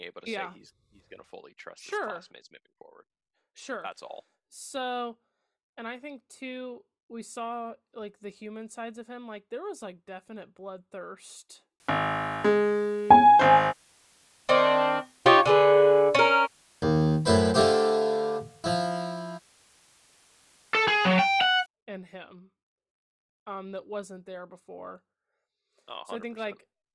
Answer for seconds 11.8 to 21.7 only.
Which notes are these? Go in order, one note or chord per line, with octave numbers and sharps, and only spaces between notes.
G#1
G#3
G#5
G#1 C5
D#3 C4 D4
D#4 F4 G4 C#5
D3 G#4 B4
C#4 A#4
D#2
F#2 A2 E4 B4 C5 B5
D3 A3 E4 F4 G4 C5
F3 E4
A4
G#4
F#3
G5
F#5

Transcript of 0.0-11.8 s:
able to Yeah. say he's he's going to fully trust Sure. his classmates moving forward Sure. that's all So, and I think too, we saw like the human sides of him. Like there was like definite bloodthirst